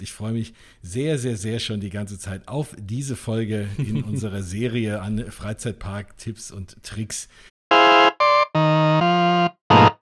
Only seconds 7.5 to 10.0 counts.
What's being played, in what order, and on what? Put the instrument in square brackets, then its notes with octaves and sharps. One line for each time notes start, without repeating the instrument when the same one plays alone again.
[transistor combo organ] E4 G#4 C5 F5
D5 C6
D#3
F3
G#2 B2 F3 A3 A#3 D#4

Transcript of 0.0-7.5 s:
Ich freue mich sehr, sehr, sehr schon die ganze Zeit auf diese Folge in unserer Serie an Freizeitpark-Tipps und Tricks.